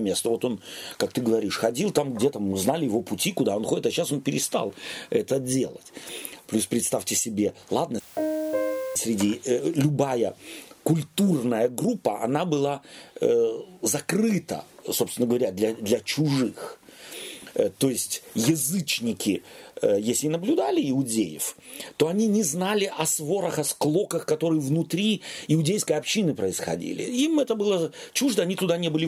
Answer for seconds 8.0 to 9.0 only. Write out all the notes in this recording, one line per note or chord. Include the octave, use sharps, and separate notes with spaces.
D#4
C5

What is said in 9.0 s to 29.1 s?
среди э, любая культурная группа, она была э, закрыта, собственно говоря, для, для чужих. Э, то есть язычники, э, если наблюдали иудеев, то они не знали о сворах, о склоках, которые внутри иудейской общины происходили. Им это было чуждо, они туда не были